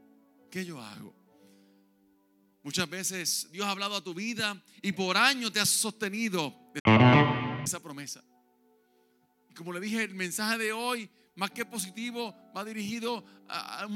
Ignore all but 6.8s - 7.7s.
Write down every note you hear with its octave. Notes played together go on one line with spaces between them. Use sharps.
A2
B2
D3